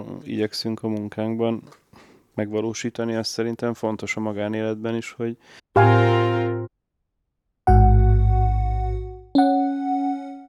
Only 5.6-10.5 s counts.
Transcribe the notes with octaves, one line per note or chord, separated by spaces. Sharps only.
A2 C4 F4 G4 A#4 F5 G#5
A1 G#2 F#4 F#5
C#4 F#5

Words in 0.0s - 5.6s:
igyekszünk a munkánkban megvalósítani, az szerintem fontos a magánéletben is, hogy,